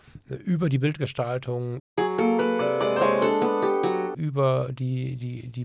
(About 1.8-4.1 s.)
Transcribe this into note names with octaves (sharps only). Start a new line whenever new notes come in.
F#3 G#4
A#3 A4
A#3 B4
C3 D5
G#3 D5
C5
G#3 C#5
D4 A4
B3
G4
F#3